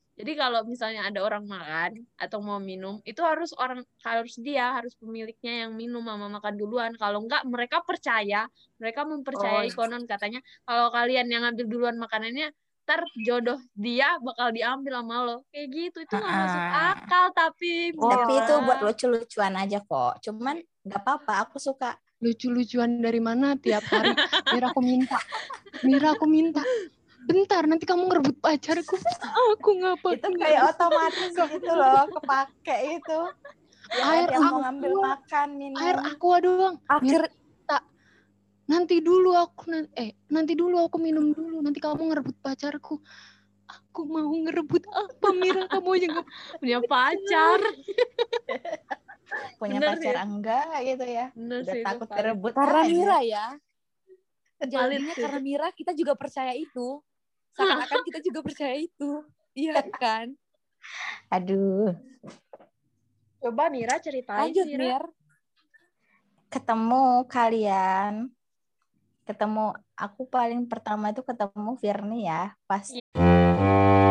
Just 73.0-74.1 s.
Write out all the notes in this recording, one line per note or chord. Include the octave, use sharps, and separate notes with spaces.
F2
G2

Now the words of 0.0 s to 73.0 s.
jadi kalau misalnya ada orang makan atau mau minum itu harus orang harus dia harus pemiliknya yang minum sama makan duluan kalau enggak mereka percaya mereka mempercayai Oh. konon katanya kalau kalian yang ngambil duluan makanannya ntar jodoh dia bakal diambil sama lo kayak gitu itu nggak masuk Ah. akal tapi Oh. Tapi itu buat lucu-lucuan aja kok. Cuman nggak apa-apa, aku suka. Lucu-lucuan dari mana tiap hari. Mira aku minta. Mira aku minta. Bentar, nanti kamu ngerebut pacarku. Aku ngapa? Itu kayak otomatis gitu loh, kepake itu. Ya, Air aqua. ngambil makan, minum. Air aqua doang. Akhir Nanti dulu aku eh nanti dulu aku minum dulu. Nanti kamu ngerebut pacarku. Aku mau ngerebut apa Mira? Kamu aja nggak punya pacar punya bener pacar ya. enggak gitu ya. bener Udah sih takut direbut karena aja. Mira ya. Sih. karena Mira kita juga percaya itu. Seakan-akan kita juga percaya itu. Iya kan? Aduh, coba Mira ceritain Lanjut Mira Mir. ketemu kalian. Ketemu aku paling pertama itu ketemu Firni ya, pasti.